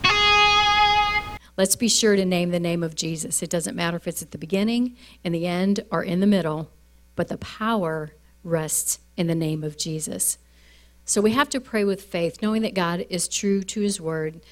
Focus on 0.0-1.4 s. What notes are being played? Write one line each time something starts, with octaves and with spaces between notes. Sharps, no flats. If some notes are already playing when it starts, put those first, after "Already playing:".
F#4
G#4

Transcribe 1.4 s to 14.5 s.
let's be sure to name the name of Jesus. It doesn't matter if it's at the beginning, in the end, or in the middle, but the power rests in the name of Jesus. So we have to pray with faith, knowing that God is true to his word,